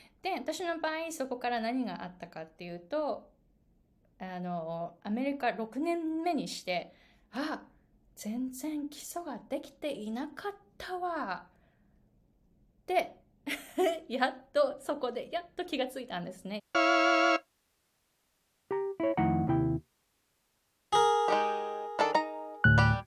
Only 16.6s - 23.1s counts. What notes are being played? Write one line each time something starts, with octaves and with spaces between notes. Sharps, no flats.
E4 C#5 F5
G4 A#5
E4 C#5
F2 D#3 A3 E4 F#5 A#5
D#2 C3 E4 G5
G#4 A#4
G#3 D#4 G4
D#3 D4 A4
D#4 A#5
D2 A2 F#6
G3 G4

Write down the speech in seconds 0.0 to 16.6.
で、私の場合、そこから何があったかっていうと、あの、アメリカ6年目にして、あ、全然基礎ができていなかったわ。で、やっとそこで、やっと気がついたんですね。